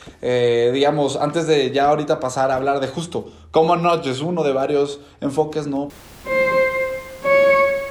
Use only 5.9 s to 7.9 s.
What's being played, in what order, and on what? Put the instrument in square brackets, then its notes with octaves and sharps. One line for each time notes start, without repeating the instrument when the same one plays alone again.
[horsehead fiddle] C5
C#5